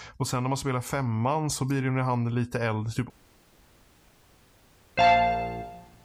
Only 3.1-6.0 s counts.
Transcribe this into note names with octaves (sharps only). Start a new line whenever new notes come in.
A#1 C5 F5 A5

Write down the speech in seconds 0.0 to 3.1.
och sen när man spelar femman så blir det när han är lite äldre, typ